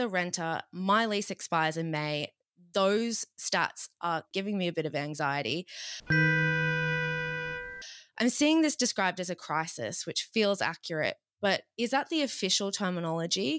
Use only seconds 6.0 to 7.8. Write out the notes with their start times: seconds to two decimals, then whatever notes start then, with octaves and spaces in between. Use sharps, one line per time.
6.10 D#3 B4 G6 B6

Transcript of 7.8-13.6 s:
I'm seeing this described as a crisis, which feels accurate, but is that the official terminology?